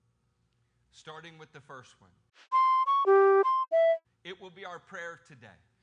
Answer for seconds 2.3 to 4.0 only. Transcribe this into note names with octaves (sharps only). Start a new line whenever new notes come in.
C6
C#6
G4
C6
E5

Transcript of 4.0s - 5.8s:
it will be our prayer today